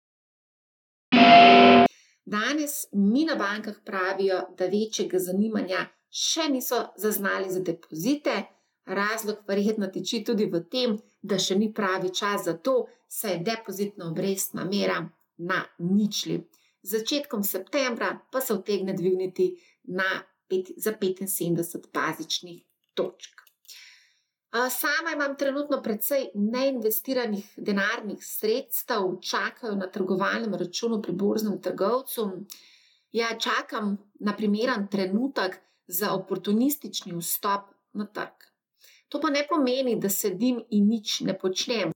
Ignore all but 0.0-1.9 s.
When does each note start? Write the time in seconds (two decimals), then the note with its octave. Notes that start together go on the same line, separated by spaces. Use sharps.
1.13 B3 G4 F5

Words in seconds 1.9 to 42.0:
Danes mi na bankah pravijo, da večjega zanimanja še niso zaznali za depozite. Razlog verjetno tiči tudi v tem, da še ni pravi čas za to, saj je depozitna obrestna mera na ničli. Začetkom septembra pa se vtegne dvigniti na pet, za 75 bazičnih točk. Sama imam trenutno precej neinvestiranih denarnih sredstev, čakajo na trgovalnem računu pri borznem trgovcu. Ja, čakam na primeren trenutek za oportunistični vstop na trg. To pa ne pomeni, da sedim in nič ne počnem.